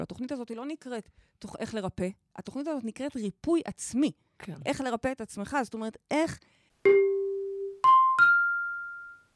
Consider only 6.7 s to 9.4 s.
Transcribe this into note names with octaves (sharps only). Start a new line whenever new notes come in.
G4
C6
F6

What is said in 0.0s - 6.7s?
התוכנית הזאת היא לא נקראת תוך איך לרפא, התוכנית הזאת נקראת ריפוי עצמי. כן. איך לרפא את עצמך, זאת אומרת, איך